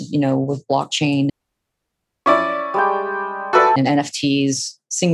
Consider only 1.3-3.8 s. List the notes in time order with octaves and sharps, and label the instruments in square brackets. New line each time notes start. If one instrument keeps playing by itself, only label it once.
[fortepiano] C#4 E4 D5 [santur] C#6 D6
[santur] G3 G#3 G5
[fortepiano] F#4 B4 D5 [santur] A4 E5 A5